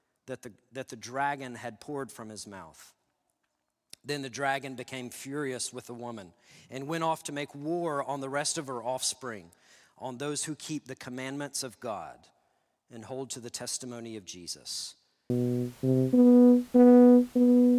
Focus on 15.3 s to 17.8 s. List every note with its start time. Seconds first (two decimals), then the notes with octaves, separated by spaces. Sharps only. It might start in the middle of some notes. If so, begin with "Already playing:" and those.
Already playing: B2
15.83 C3
16.13 B3
16.75 B3
17.36 B3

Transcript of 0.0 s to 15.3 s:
that the, that the dragon had poured from his mouth. Then the dragon became furious with the woman and went off to make war on the rest of her offspring, on those who keep the commandments of God and hold to the testimony of Jesus.